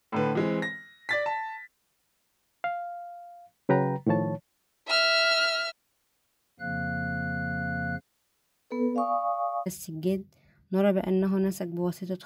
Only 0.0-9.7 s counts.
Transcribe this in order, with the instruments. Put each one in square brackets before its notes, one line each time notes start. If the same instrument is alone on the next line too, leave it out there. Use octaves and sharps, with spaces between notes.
[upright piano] A2 D3 B4
E3 G#3 C4
A#6
D5 A6 B6
A5
[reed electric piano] F5
C#3 F#3 B4 G5 A#5
A2 D#3 F3 C#5 A5
[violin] E5 F6
[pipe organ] F2 C#3 F3 A#3 F5 F#6
[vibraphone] B3 A4 B4
D5 F5 G#5 C#6 D#6